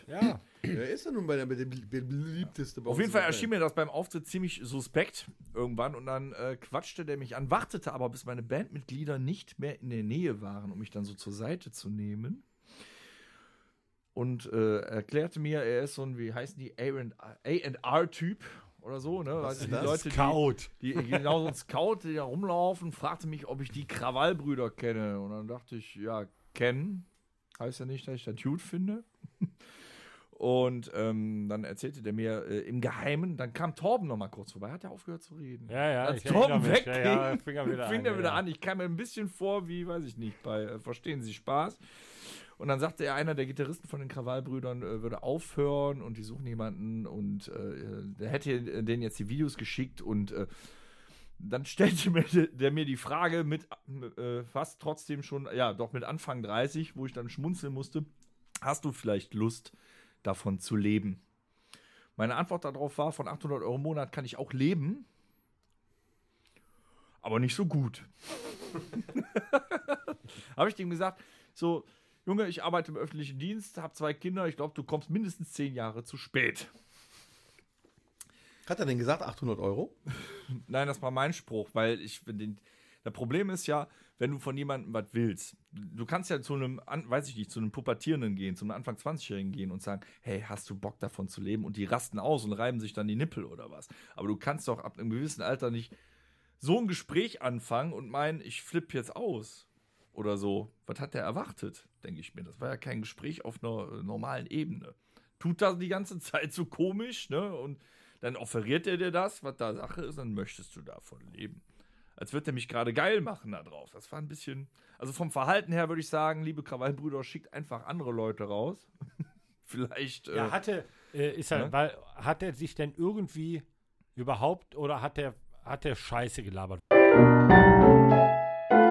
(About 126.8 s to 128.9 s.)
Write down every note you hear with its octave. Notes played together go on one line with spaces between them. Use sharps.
E4 G4 B4 C5 D5
B2 D4 A#4
D1 B1 G3 F#5 A#5 A6
C3 A3 C#4 A4
E5 G#5
A3 F4 B4 F#5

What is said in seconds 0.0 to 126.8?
Ja. Wer ist denn nun bei der, beliebteste bei Auf jeden Fall erschien mir das beim Auftritt ziemlich suspekt irgendwann und dann äh, quatschte der mich an, wartete aber, bis meine Bandmitglieder nicht mehr in der Nähe waren, um mich dann so zur Seite zu nehmen. Und äh, erklärte mir, er ist so ein, wie heißen die, A&R-Typ oder so, ne? Was ist die das? Leute, Scout. Die, die genau so ein Scout, die da rumlaufen, fragte mich, ob ich die Krawallbrüder kenne. Und dann dachte ich, ja, kennen. Heißt ja nicht, dass ich das gut finde. Und ähm, dann erzählte der mir äh, im Geheimen, dann kam Torben noch mal kurz vorbei, hat er aufgehört zu reden. Ja, ja, Als ich Torben mich. wegging, Ja, ja, fing er wieder fing an, er wieder ja. an. Ich kam mir ein bisschen vor, wie, weiß ich nicht, bei äh, Verstehen Sie Spaß. Und dann sagte er, einer der Gitarristen von den Krawallbrüdern äh, würde aufhören und die suchen jemanden und äh, der hätte denen jetzt die Videos geschickt und äh, dann stellte mir der, mir die Frage mit äh, fast trotzdem schon, ja, doch mit Anfang 30, wo ich dann schmunzeln musste, hast du vielleicht Lust, davon zu leben? Meine Antwort darauf war, von 800 Euro im Monat kann ich auch leben, aber nicht so gut. Habe ich dem gesagt, so, Junge, ich arbeite im öffentlichen Dienst, habe zwei Kinder, ich glaube, du kommst mindestens zehn Jahre zu spät. Hat er denn gesagt 800 Euro? Nein, das war mein Spruch, weil ich den- das Problem ist ja, wenn du von jemandem was willst, du kannst ja zu einem, weiß ich nicht, zu einem Pubertierenden gehen, zu einem Anfang 20-Jährigen gehen und sagen, hey, hast du Bock davon zu leben? Und die rasten aus und reiben sich dann die Nippel oder was. Aber du kannst doch ab einem gewissen Alter nicht so ein Gespräch anfangen und meinen, ich flippe jetzt aus. Oder so. Was hat der erwartet, denke ich mir. Das war ja kein Gespräch auf einer normalen Ebene. Tut das die ganze Zeit so komisch, ne? Und dann offeriert er dir das, was da Sache ist, dann möchtest du davon leben. Als würde er mich gerade geil machen da drauf. Das war ein bisschen. Also vom Verhalten her würde ich sagen, liebe Krawallbrüder, schickt einfach andere Leute raus. Vielleicht. Ja, äh, hatte, äh, ist er, ne? weil, hat er sich denn irgendwie überhaupt oder hat der, hat der Scheiße gelabert?